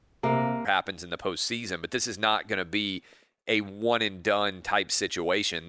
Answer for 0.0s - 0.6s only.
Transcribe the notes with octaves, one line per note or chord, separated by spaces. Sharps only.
C3 A#3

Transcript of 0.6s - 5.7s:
happens in the postseason. But this is not going to be a one and done type situation.